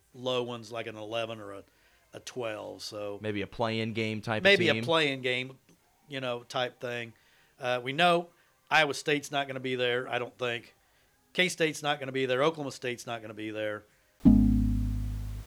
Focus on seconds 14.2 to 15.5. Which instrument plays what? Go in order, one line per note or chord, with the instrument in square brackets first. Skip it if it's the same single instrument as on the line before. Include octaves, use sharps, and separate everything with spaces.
[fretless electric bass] G#1 G#3 B3 C#4